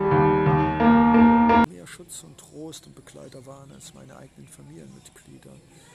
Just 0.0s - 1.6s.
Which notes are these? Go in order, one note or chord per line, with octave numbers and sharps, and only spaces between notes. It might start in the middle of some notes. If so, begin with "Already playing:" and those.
Already playing: D#2 G3
D#2
D#2
A#3
A#3
A#3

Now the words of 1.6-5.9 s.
mehr Schutz und Trost und Begleiter waren als meine eigenen Familienmitglieder.